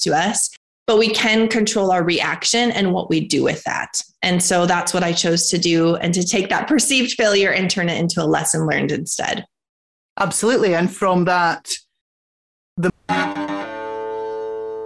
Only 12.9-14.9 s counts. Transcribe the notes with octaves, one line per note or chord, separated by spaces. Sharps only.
F2
G2
G2
G2
A2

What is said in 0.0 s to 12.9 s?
to us, but we can control our reaction and what we do with that. And so that's what I chose to do and to take that perceived failure and turn it into a lesson learned instead. Absolutely. And from that, the